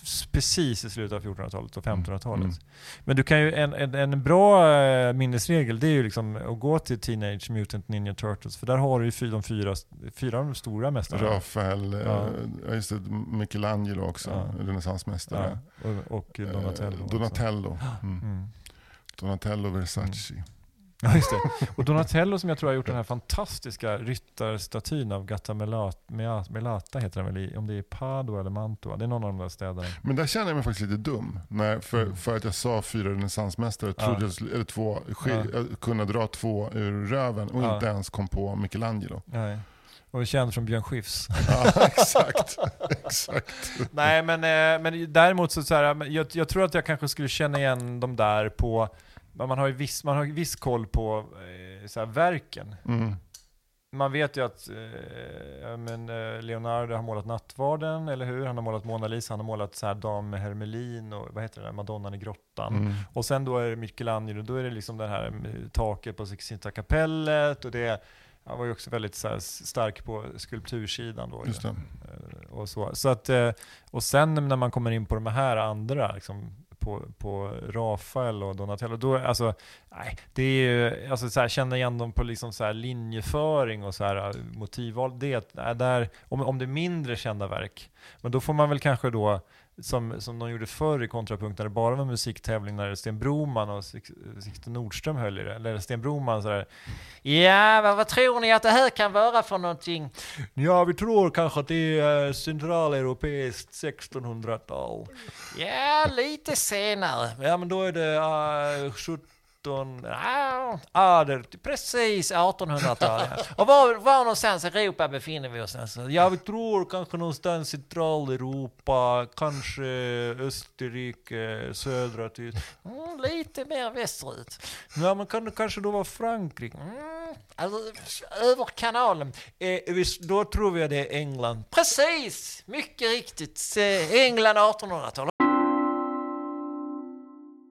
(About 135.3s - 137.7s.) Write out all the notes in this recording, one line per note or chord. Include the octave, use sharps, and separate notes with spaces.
C4 D4 F4 C6 E6 B6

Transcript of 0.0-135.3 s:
precis i slutet av 1400-talet och 1500-talet. Mm. Men du kan ju, en, en, en bra eh, minnesregel det är ju liksom att gå till Teenage Mutant Ninja Turtles, för där har du ju de fyra, fyra av de stora mästarna. Rafael, eh, Ja. ja. just det, Michelangelo också, Ja. renässansmästare. Ja, och, och Eh, Donatello. också. Donatello. Mm. Mm. Donatello Versace. Ja, just det. Och Donatello som jag tror har gjort den här fantastiska ryttarstatyn av Gatta Melata, Mea- Melata heter den väl, om det är Padua eller Mantua. Det är någon av de där städerna. Men där känner jag mig faktiskt lite dum. När, för, för att jag sa fyra renässansmästare, Mm. Ja. trodde jag, eller två, Ja. jag kunde dra två ur röven och Ja. inte ens kom på Michelangelo. Nej. Och är känd från Björn Skifs. Ja, exakt. exakt. Nej, men, eh, men däremot så, så här, jag, jag tror att jag kanske skulle känna igen dem där på, men man har ju viss, man har viss koll på eh, så här, verken. Mm. Man vet ju att eh, men, eh, Leonardo har målat Nattvarden, eller hur? Han har målat Mona Lisa, han har målat så här Dam Hermelin och vad heter det, där, Madonnan i grottan. Mm. Och sen då är det Michelangelo, då är det liksom det här eh, taket på Sixtinta kapellet och det han var ju också väldigt så här, stark på skulptursidan då. Eh, Och, så. Så att, och sen när man kommer in på de här andra, liksom, på, på Rafael och Donatello, då, alltså, nej, det är ju, alltså så här, känna igen dem på liksom så här linjeföring och så här äh, motivval, det, där, om, om det är mindre kända verk, men då får man väl kanske då, som, som de gjorde förr i Kontrapunkt, när det bara var musiktävling, när Sten Broman och Six- Sixten Nordström höll i det, eller Sten Broman sådär Ja, vad, vad tror ni att det här kan vara för någonting? Ja, vi tror kanske att det är centraleuropeiskt 1600-tal. Ja, lite senare. Ja, men då är det uh, 17... Ja, ah, det är precis 1800-tal. Ja. Och var, var någonstans i Europa befinner vi oss? Alltså? Ja, vi tror kanske någonstans i Centraleuropa, kanske Österrike, södra Tyskland. Mm, lite mer västerut. Ja, men kan det kanske då vara Frankrike? Mm, alltså, över kanalen. Eh, visst, då tror vi att det är England. Precis! Mycket riktigt. England 1800-tal.